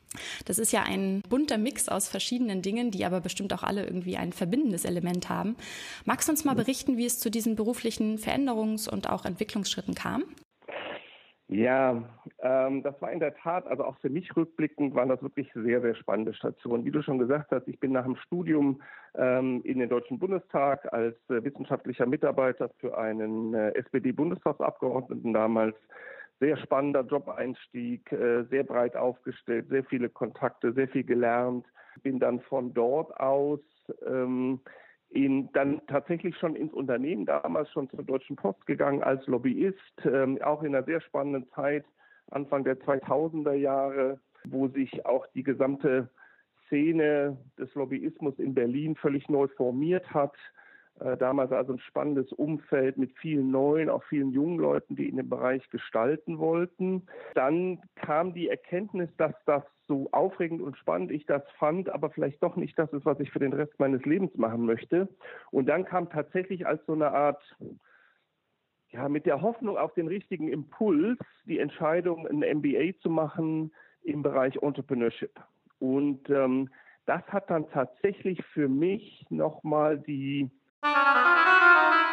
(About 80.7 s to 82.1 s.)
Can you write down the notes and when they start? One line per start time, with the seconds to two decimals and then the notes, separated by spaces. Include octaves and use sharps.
80.84 D4
80.94 C#4
81.05 C#4
81.14 B3
81.25 F4
81.35 E4
81.45 F#4
81.60 F4
81.75 D#4
81.90 E4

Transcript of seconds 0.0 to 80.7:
Das ist ja ein bunter Mix aus verschiedenen Dingen, die aber bestimmt auch alle irgendwie ein verbindendes Element haben. Magst du uns mal berichten, wie es zu diesen beruflichen Veränderungs- und auch Entwicklungsschritten kam? Ja, ähm, das war in der Tat, also auch für mich rückblickend, waren das wirklich sehr, sehr spannende Stationen. Wie du schon gesagt hast, ich bin nach dem Studium ähm, in den Deutschen Bundestag als äh, wissenschaftlicher Mitarbeiter für einen äh, SPD-Bundestagsabgeordneten damals. Sehr spannender Job-Einstieg, äh, sehr breit aufgestellt, sehr viele Kontakte, sehr viel gelernt. Bin dann von dort aus ähm, in, dann tatsächlich schon ins Unternehmen, damals schon zur Deutschen Post gegangen als Lobbyist, ähm, auch in einer sehr spannenden Zeit, Anfang der 2000er Jahre, wo sich auch die gesamte Szene des Lobbyismus in Berlin völlig neu formiert hat. Äh, damals also ein spannendes Umfeld mit vielen neuen, auch vielen jungen Leuten, die in dem Bereich gestalten wollten. Dann kam die Erkenntnis, dass das so aufregend und spannend ich das fand, aber vielleicht doch nicht das ist, was ich für den Rest meines Lebens machen möchte. Und dann kam tatsächlich als so eine Art ja, mit der Hoffnung auf den richtigen Impuls die Entscheidung, ein MBA zu machen im Bereich Entrepreneurship. Und ähm, das hat dann tatsächlich für mich nochmal die